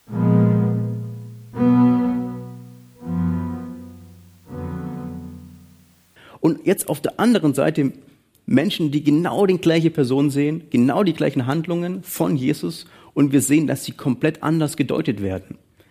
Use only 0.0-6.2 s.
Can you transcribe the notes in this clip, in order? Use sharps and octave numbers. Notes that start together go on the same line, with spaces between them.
A#2 F3 G#3 B3
B2 F#3 B3
F#2 F3 B3
F2 D3 F#3 B3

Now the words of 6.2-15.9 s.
und jetzt auf der anderen Seite Menschen, die genau die gleiche Person sehen, genau die gleichen Handlungen von Jesus und wir sehen, dass sie komplett anders gedeutet werden.